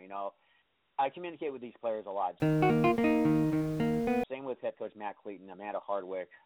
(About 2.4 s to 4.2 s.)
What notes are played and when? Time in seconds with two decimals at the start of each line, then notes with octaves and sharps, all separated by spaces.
2.42 D#3
2.62 F#4
2.70 A#3
2.84 F4
2.98 A#3
3.04 D#4
3.25 D#3
3.53 D#3
3.80 A#3
4.07 B3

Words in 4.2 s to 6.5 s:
Same with head coach Matt Clayton, Amanda Hardwick.